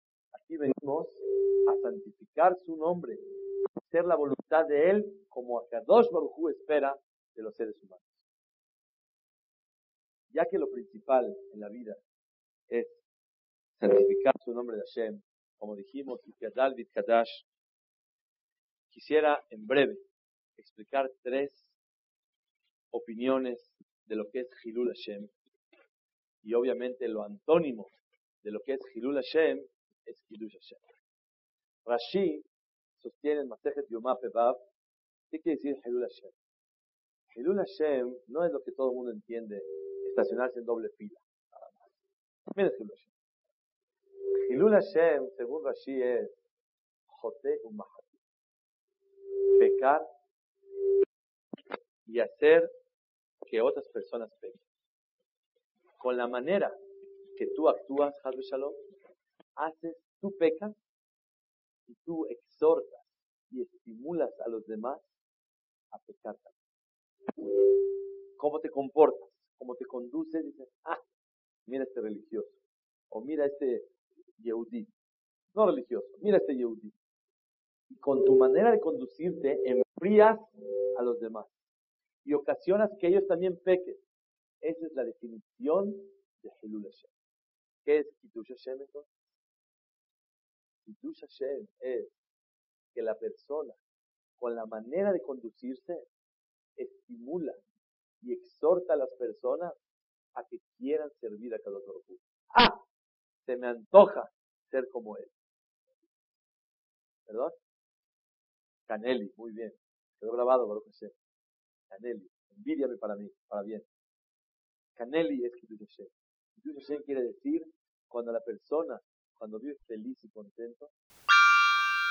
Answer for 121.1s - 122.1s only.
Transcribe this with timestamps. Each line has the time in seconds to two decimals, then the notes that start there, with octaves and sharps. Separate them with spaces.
121.29 D6 F6 G6 A6 D7